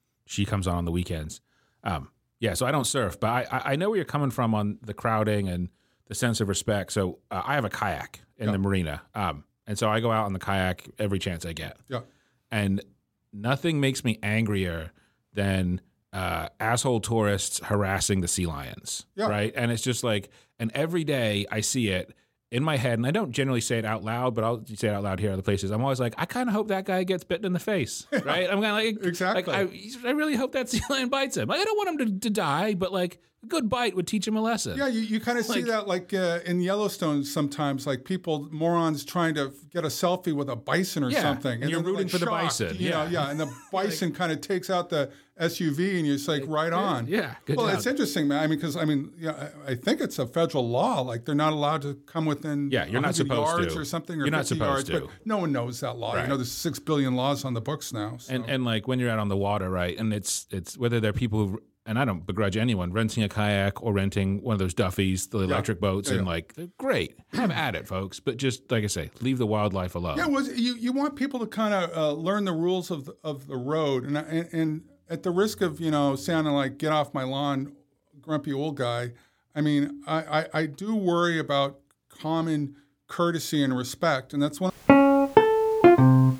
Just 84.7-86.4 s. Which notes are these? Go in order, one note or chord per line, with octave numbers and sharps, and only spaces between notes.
C#4
A4
F4
C3